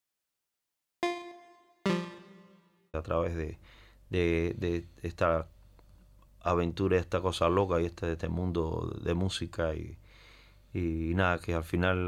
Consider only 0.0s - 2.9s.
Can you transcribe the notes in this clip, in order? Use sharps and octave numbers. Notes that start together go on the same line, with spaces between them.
F4
F3 G3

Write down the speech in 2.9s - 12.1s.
a través de, de, esta aventura, esta cosa loca y este, este mundo de música y, y nada, que al final